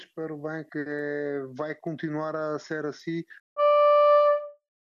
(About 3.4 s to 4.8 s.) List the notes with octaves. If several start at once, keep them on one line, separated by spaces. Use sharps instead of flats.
D5